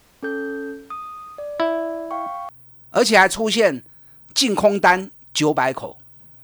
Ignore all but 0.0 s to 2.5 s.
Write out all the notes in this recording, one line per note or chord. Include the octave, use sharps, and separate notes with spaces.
C#4 A4 G6
D#6
D5
E4
F5 G5 C#6